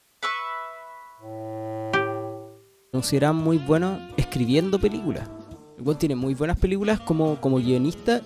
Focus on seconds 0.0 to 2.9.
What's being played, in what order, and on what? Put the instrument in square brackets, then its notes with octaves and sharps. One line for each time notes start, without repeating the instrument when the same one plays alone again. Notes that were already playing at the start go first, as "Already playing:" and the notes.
[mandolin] B4 E5 C#6
[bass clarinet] A2
[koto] G4